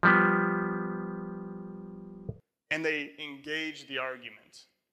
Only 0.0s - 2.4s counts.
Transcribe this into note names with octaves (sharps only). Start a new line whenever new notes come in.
F3 G3 B3